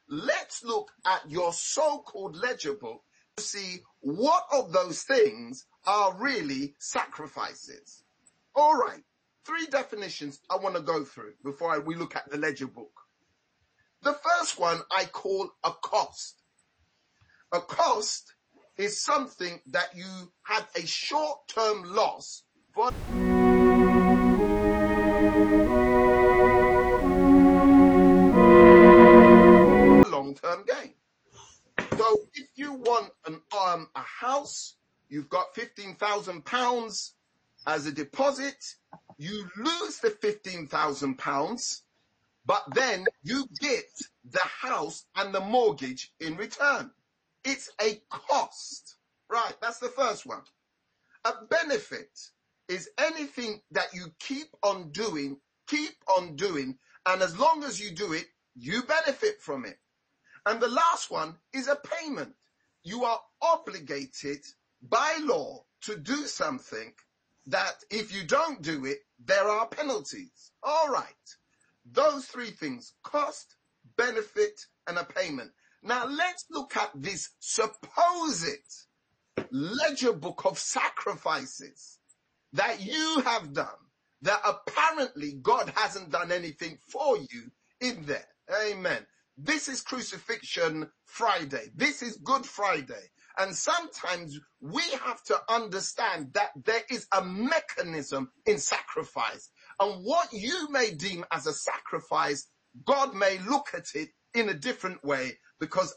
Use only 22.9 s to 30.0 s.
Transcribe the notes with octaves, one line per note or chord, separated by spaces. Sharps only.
F#3 B3 F#4
G#3 D#4 G#4 D#5
B3 F#4 B4 D#5
F#3 C#4 F#4
F#3 A#3 F4 B4 D#5
D#3 G#3 C#4 F#4 B4